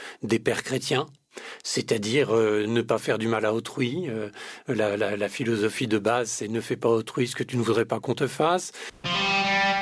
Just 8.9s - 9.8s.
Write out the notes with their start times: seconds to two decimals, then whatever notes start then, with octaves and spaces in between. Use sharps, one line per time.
9.06 F3
9.15 G3
9.45 G3